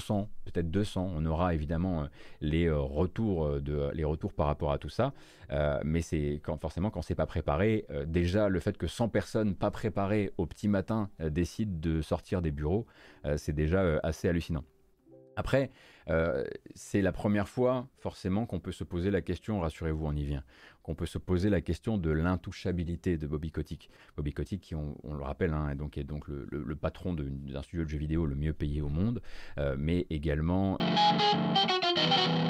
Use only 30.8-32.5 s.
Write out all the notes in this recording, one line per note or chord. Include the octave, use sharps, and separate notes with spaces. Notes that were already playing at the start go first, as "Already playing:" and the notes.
Already playing: D3 F3 A3
G#5
G#4 G#5
G4 G5
F#4 F#5
F4 F5
E3 G3 B3 D#4 D#5
G5
F#4 F#5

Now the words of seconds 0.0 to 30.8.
100, peut-être 200. On aura évidemment euh, les, euh, retours de, les retours par rapport à tout ça. mais c'est quand, forcément quand c'est pas préparé, déjà le fait que 100 personnes pas préparées au petit matin décident de sortir des bureaux, c'est déjà assez hallucinant. Après, euh, c'est la première fois forcément qu'on peut se poser la question, rassurez-vous, on y vient, qu'on peut se poser la question de l'intouchabilité de Bobby Kotick. Bobby Kotick, qui on, le rappelle, hein, est donc, le, patron d'un studio de jeux vidéo le mieux payé au monde, euh, mais également